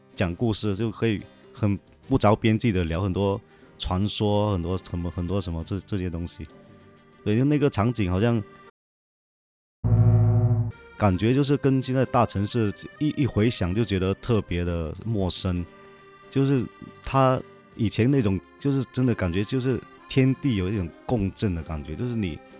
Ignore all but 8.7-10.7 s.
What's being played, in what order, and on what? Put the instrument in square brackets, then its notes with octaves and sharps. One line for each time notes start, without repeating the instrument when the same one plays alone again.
[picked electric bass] A1 [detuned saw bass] B2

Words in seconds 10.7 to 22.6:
感觉就是跟现在大城市一一回想就觉得特别的陌生，就是他以前那种就是真的感觉就是天地有一种共振的感觉，就是你